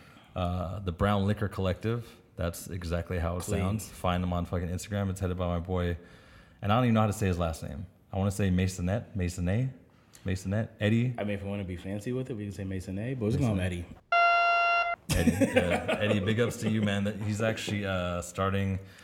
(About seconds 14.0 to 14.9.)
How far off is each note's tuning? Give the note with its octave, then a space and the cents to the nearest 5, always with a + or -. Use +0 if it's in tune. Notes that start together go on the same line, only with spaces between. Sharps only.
F5 -20